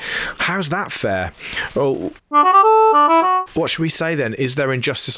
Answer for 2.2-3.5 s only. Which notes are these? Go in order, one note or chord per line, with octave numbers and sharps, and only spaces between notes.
D4
F#4
G4
A4
D4
E4
F#4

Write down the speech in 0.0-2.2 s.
How's that fair? Well,